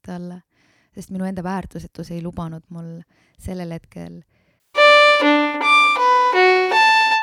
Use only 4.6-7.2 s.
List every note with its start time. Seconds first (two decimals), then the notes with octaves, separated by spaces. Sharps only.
4.77 D5
5.24 D4
5.63 D6
5.98 B4
6.34 F#4
6.73 A5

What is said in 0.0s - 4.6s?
talle, sest minu enda väärtusetus ei lubanud mul sellel hetkel